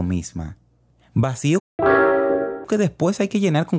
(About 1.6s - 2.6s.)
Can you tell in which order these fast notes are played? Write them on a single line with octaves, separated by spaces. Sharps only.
E4 G4 C#4 A#4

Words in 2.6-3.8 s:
que después hay que llenar con